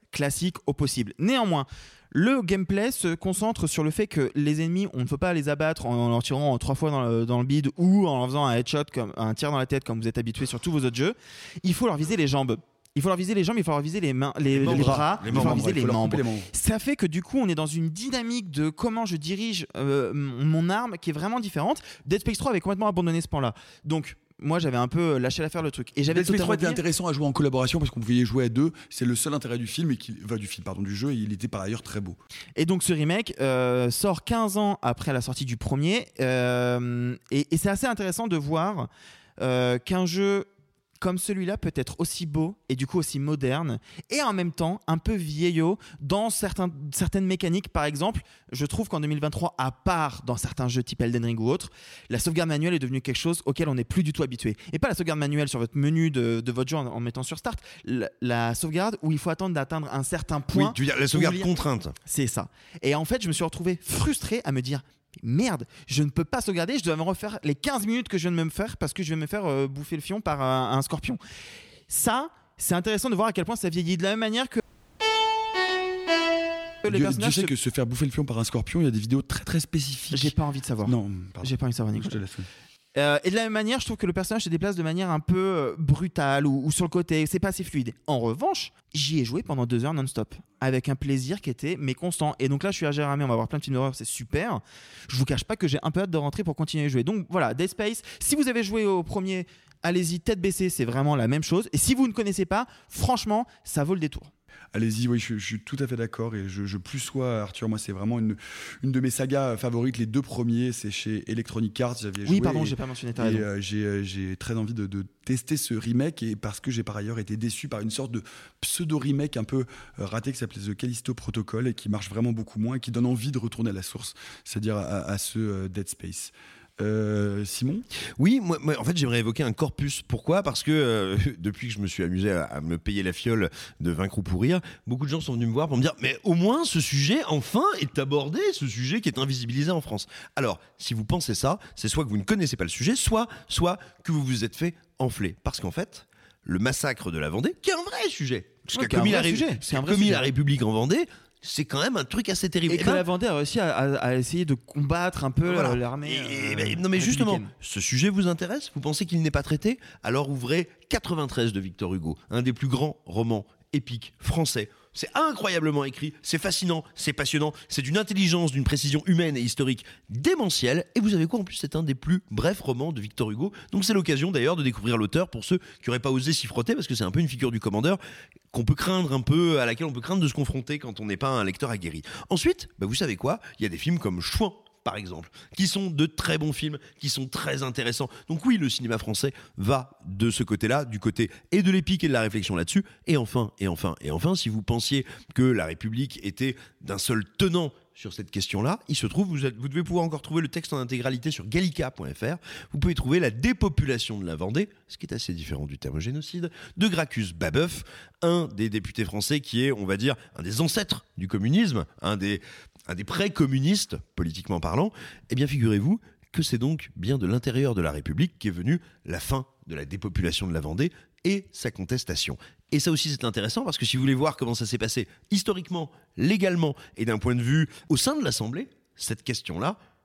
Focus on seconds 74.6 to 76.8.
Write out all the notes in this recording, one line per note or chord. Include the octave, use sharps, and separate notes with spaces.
A4
F#4
E4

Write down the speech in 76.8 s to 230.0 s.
les Dieu, personnages. sait se- que se faire bouffer le fion par un scorpion, il y a des vidéos très très spécifiques. J'ai pas envie de savoir. Non, pardon. J'ai pas envie de savoir, Nico. Je te laisse. Euh, et de la même manière, je trouve que le personnage se déplace de manière un peu euh, brutale ou, ou sur le côté. C'est pas assez fluide. En revanche, j'y ai joué pendant deux heures non-stop avec un plaisir qui était mais constant. Et donc là, je suis à Jérémy, on va voir plein de films d'horreur, c'est super. Je vous cache pas que j'ai un peu hâte de rentrer pour continuer à jouer. Donc voilà, Dead Space. Si vous avez joué au premier, allez-y, tête baissée, c'est vraiment la même chose. Et si vous ne connaissez pas, franchement, ça vaut le détour. Allez-y, oui, je, je suis tout à fait d'accord et je, je plus sois Arthur. Moi, c'est vraiment une, une de mes sagas favorites. Les deux premiers, c'est chez Electronic Arts. J'avais Oui, joué pardon, j'ai pas mentionné, raison. euh, j'ai, euh, j'ai très envie de, de tester ce remake et parce que j'ai par ailleurs été déçu par une sorte de pseudo remake un peu euh, raté qui s'appelait The Callisto Protocol et qui marche vraiment beaucoup moins et qui donne envie de retourner à la source, c'est-à-dire à, à ce euh, Dead Space. Euh, Simon? Oui, moi, moi, en fait, j'aimerais évoquer un corpus. Pourquoi? Parce que euh, depuis que je me suis amusé à, à me payer la fiole de Vaincre ou pourrir, beaucoup de gens sont venus me voir pour me dire Mais au moins, ce sujet, enfin, est abordé, ce sujet qui est invisibilisé en France. Alors, si vous pensez ça, c'est soit que vous ne connaissez pas le sujet, soit, soit que vous vous êtes fait enfler. Parce qu'en fait, le massacre de la Vendée, qui est un vrai sujet, ce Ouais, qu'a commis, la, vrai Ré- sujet, ce c'est qu'a un vrai commis sujet. la République en Vendée, c'est quand même un truc assez terrible. Et Eh que ben, la Vendée a réussi à, à- à essayer de combattre un peu euh, l'armée. Et- euh, ben, non mais justement, ce sujet vous intéresse? Vous pensez qu'il n'est pas traité? Alors ouvrez 93 de Victor Hugo, un des plus grands romans épiques français. C'est incroyablement écrit, c'est fascinant, c'est passionnant, c'est d'une intelligence, d'une précision humaine et historique démentielle. Et vous savez quoi En plus, c'est un des plus brefs romans de Victor Hugo. Donc c'est l'occasion d'ailleurs de découvrir l'auteur pour ceux qui n'auraient pas osé s'y frotter, parce que c'est un peu une figure du commandeur qu'on peut craindre un peu, à laquelle on peut craindre de se confronter quand on n'est pas un lecteur aguerri. Ensuite, bah, vous savez quoi Il y a des films comme Chouin par exemple, qui sont de très bons films, qui sont très intéressants. Donc oui, le cinéma français va de ce côté-là, du côté et de l'épique et de la réflexion là-dessus. Et enfin, et enfin, et enfin, si vous pensiez que la République était d'un seul tenant sur cette question-là, il se trouve, vous, êtes- vous devez pouvoir encore trouver le texte en intégralité sur gallica.fr. Vous pouvez trouver la dépopulation de la Vendée, ce qui est assez différent du terme génocide, de Gracchus Babeuf, un des députés français qui est, on va dire, un des ancêtres du communisme, un des, un des pré-communistes, politiquement parlant. Eh bien, figurez-vous que c'est donc bien de l'intérieur de la République qu'est venue la fin de la dépopulation de la Vendée et sa contestation. Et ça aussi c'est intéressant parce que si vous voulez voir comment ça s'est passé historiquement, légalement et d'un point de vue au sein de l'Assemblée, cette question-là,